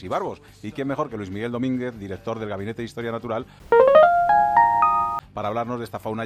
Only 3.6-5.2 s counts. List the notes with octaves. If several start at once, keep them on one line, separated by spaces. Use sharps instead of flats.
A#4
C5
C#5
D#5
F5
G#5
A#5
D#6